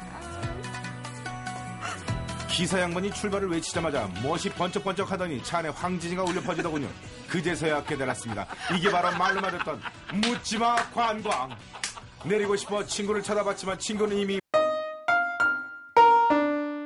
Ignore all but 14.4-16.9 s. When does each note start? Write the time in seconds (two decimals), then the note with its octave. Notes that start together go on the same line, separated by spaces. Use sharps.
14.54 D#5
15.08 F5
15.40 F6
15.97 A#4
16.30 D4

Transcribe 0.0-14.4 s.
기사 양반이 출발을 외치자마자 멋이 번쩍번쩍 하더니 차 안에 황진이가 울려 퍼지더군요. 그제서야 깨달았습니다. 이게 바로 말로만 듣던 묻지마 관광. 내리고 싶어 친구를 쳐다봤지만 친구는 이미